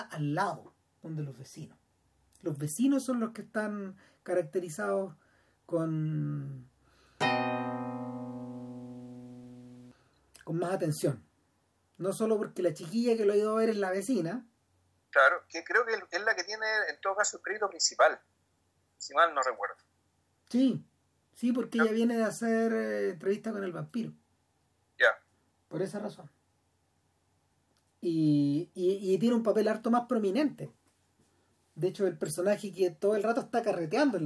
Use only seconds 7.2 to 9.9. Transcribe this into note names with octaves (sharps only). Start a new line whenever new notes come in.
B2 C4 D#5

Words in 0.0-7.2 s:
al lado, donde los vecinos. Los vecinos son los que están caracterizados con,